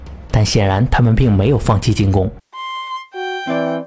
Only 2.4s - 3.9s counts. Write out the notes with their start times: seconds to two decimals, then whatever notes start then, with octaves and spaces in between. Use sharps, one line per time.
2.55 C6
3.14 F#4 G5
3.47 E3 C4 D5